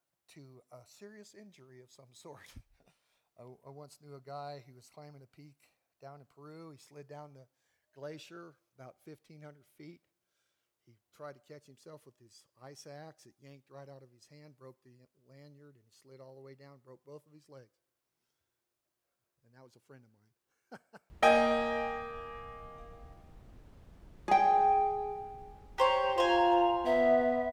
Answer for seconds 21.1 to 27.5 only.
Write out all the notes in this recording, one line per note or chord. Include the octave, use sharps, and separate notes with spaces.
A#3 D#5 G5 G#5
G#4 G5
G4 C5 C#5 A#5
F4 C5 G#5
B3 E5